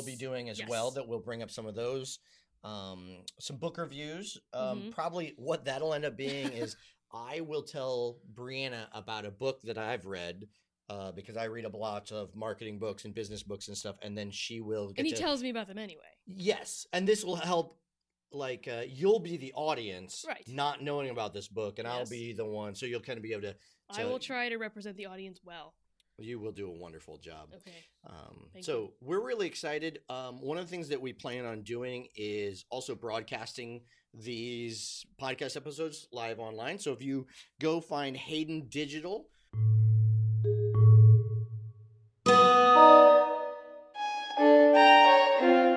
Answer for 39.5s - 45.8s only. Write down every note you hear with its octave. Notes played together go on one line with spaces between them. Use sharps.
A2
G#4
A2
B3 B4 D#6
D#4 D5
G#5
D4 A4
G5 A#5
C#5
C4 F4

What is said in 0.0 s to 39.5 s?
be doing as Yes. well. That we'll bring up some of those, um, some book reviews. Um, Mhm. Probably what that'll end up being is I will tell Brianna about a book that I've read uh, because I read a lot of marketing books and business books and stuff, and then she will. Get And he to, tells me about them anyway. yes, and this will help. Like uh, you'll be the audience, Right. Not knowing about this book, and I'll be the one. So you'll kind of be able to. I will try to represent the audience well. You will do a wonderful job. Okay. Um, so we're really excited. Um, one of the things that we plan on doing is also broadcasting these podcast episodes live online. So if you go find Hayden Digital